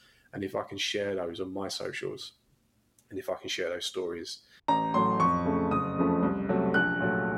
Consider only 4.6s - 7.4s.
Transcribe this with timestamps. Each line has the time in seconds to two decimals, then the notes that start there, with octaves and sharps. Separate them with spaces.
4.68 A1 A#5
4.94 A2 F#3 A3 C6
5.20 F2 C#6
5.45 C#3 A3
5.71 F#1 D#6
5.97 F2 C#3 F3 A3
6.23 C2
6.49 C3 F#3 A3
6.74 A#1 F#6
7.00 A#2 F#3 A3